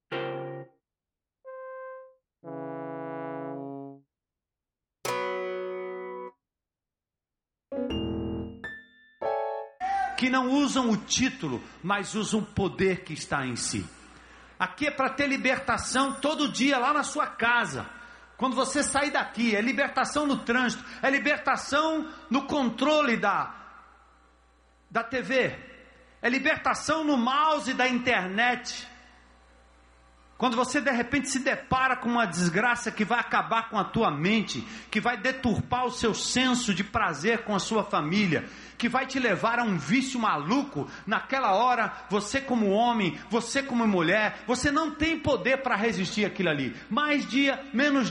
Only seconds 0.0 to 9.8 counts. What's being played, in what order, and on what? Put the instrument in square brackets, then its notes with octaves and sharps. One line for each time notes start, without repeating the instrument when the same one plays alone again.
[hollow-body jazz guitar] C#3 F4 G4 A#4 C5
[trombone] C5
[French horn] C#3 [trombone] E3
[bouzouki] F#3 B3
[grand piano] B3 C#4
E1 A2 F7
A6
A4 C#5 D5 E5 G5 G#5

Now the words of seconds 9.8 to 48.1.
que não usam o título, mas usam o poder que está em si. Aqui é para ter libertação todo dia lá na sua casa. Quando você sair daqui, é libertação no trânsito, é libertação no controle da, da TV, é libertação no mouse da internet. Quando você de repente se depara com uma desgraça que vai acabar com a tua mente, que vai deturpar o seu senso de prazer com a sua família, que vai te levar a um vício maluco, naquela hora, você como homem, você como mulher, você não tem poder para resistir aquilo ali. Mais dia, menos